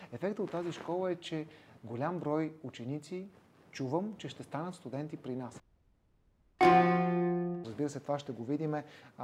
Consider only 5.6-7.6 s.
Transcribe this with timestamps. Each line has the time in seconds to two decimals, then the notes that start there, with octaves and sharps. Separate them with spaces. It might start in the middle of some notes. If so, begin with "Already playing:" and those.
6.61 F3 F4 F#4 F#5